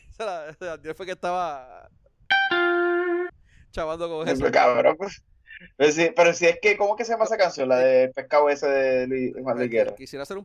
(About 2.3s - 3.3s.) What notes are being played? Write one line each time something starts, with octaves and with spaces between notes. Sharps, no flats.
G5
F4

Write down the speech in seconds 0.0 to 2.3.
la- la tía fue que estaba